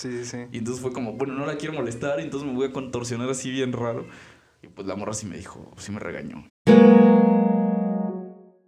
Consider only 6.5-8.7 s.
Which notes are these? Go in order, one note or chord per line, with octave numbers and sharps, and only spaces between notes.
F#3 G#3 A#3 B4